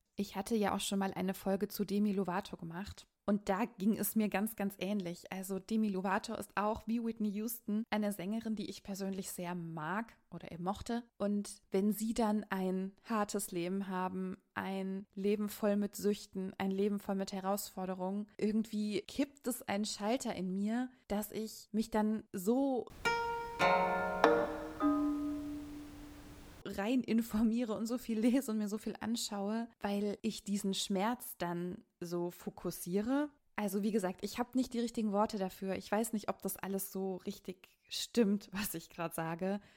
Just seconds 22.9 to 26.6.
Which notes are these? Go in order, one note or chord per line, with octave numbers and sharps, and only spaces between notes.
A#4
F3 F#3 G#3 F4 A#4
A#2 D#3 D4
D4 F#4 D#5 D#6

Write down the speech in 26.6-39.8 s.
rein informiere und so viel lese und mir so viel anschaue, weil ich diesen Schmerz dann so fokussiere also wie gesagt, ich habe nicht die richtigen Worte dafür. Ich weiß nicht, ob das alles so richtig stimmt, was ich gerade sage.